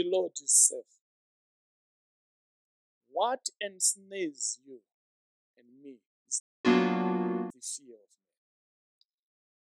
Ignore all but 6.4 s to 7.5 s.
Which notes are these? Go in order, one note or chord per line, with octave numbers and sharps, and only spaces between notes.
F#3 A#3 B3 D4 F4 F#4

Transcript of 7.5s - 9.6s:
the fear of men.